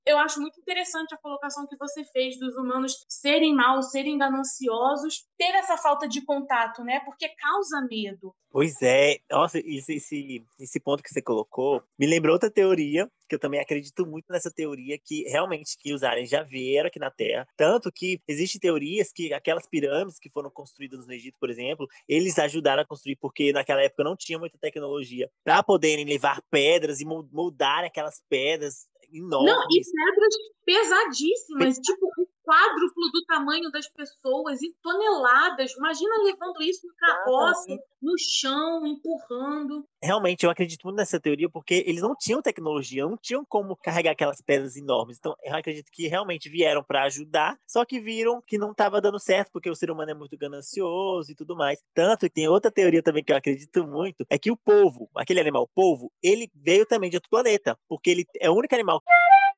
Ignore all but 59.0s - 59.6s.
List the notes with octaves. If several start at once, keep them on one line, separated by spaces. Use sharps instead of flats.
F5
G5